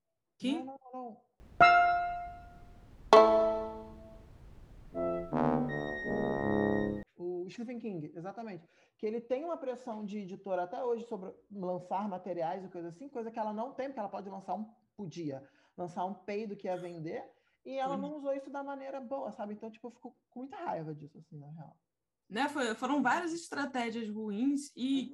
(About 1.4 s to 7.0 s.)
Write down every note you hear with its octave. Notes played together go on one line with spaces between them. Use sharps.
F5 E6
A3 E4
F2 E5
D#2 D3 B3
D2 A#6
C#2 G3 G#3 A#3
G#2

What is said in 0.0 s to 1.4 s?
Não, não, não.